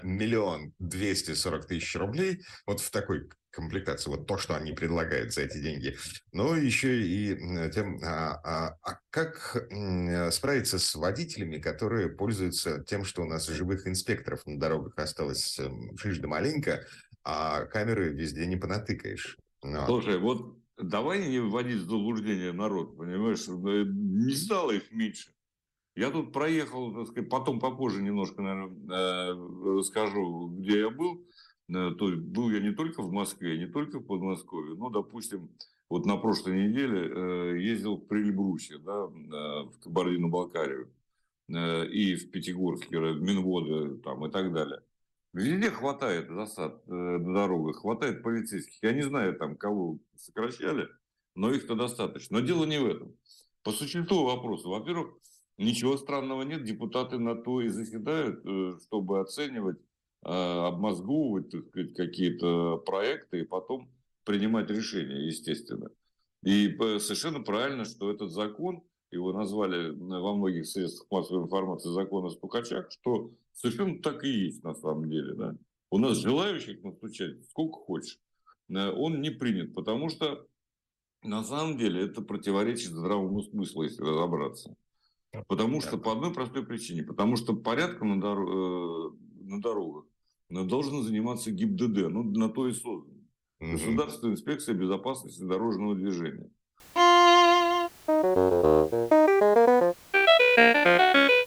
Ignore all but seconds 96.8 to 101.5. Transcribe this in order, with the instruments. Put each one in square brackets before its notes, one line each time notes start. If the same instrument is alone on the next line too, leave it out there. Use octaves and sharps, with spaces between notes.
[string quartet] F4
[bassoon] D#4
F#3
F#2
F2
D#2
A#2
D#4
G4
G#3
A#3
B3
F3
[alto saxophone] G4
E5
B4
A#3
D4
F3
F#4
C#4
B4